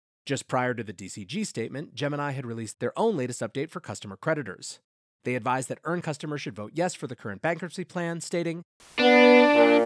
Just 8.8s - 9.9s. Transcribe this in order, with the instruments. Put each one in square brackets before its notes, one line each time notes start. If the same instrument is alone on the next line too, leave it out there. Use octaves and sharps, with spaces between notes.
[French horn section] B3 [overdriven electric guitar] D4
[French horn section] A#2